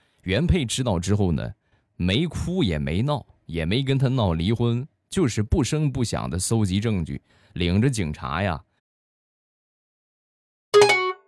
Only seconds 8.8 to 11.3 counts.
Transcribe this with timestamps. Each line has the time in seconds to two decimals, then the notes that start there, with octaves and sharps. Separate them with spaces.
10.74 G#4
10.82 G#5
10.89 F#4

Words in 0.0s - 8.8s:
原配知道之后呢，没哭也没闹，也没跟他闹离婚，就是不声不响的搜集证据，领着警察呀